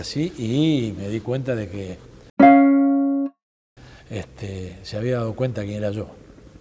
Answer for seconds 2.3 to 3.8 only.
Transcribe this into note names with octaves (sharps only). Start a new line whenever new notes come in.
C#4 F5